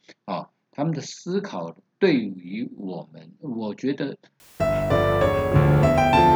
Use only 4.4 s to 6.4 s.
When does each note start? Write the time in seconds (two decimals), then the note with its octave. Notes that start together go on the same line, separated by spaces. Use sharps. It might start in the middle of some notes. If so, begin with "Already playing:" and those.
4.60 G1 E5
4.90 G2 D3 F3 D5
5.21 E1 C#5
5.52 D2 D3 F3
5.82 E2 E5
5.98 G5
6.13 D3 F3 A5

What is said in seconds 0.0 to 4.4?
啊，他们的思考对于我们，我觉得。